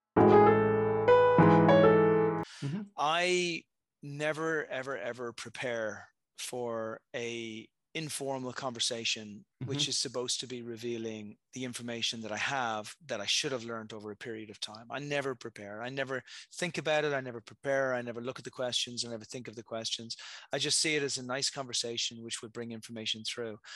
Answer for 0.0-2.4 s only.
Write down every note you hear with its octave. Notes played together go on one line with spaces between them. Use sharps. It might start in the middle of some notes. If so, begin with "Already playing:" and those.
A1 A2 G#3 F#4
G#4
A4
B4
G#2 E3 G#3
C#5
A4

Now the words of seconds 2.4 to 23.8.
mm-hmm. I never, ever, ever prepare for a informal conversation mm-hmm. which is supposed to be revealing the information that i have that i should have learned over a period of time. I never prepare. I never think about it. I never prepare. I never look at the questions. I never think of the questions. I just see it as a nice conversation which would bring information through.